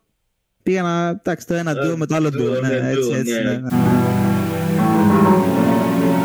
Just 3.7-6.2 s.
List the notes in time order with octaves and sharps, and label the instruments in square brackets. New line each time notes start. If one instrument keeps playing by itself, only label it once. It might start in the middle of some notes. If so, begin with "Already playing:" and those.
Already playing: [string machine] G2 E3 G3 [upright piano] B2
[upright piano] B2
A2
G#2
G2
[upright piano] F#2 [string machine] C3 F3 A3 C#4
[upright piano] A#2